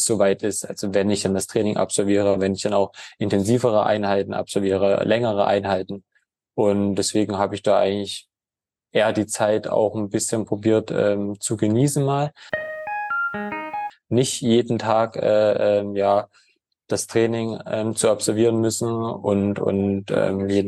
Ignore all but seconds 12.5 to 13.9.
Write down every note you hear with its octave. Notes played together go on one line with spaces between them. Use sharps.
D#5
G#5
F6
G#3
D#4
G#5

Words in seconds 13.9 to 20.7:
Nicht jeden Tag äh, äh, ja das Training ähm, zu absolvieren müssen und und ähm, jeden